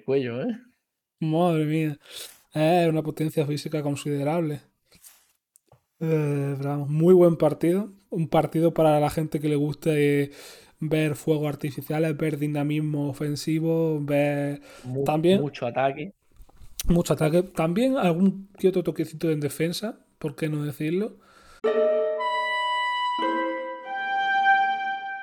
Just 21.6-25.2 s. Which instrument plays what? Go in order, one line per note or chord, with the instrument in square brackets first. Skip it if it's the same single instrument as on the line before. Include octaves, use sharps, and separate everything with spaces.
[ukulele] A4 D5 D#5
[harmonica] B5
[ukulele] E4 C5
[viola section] G5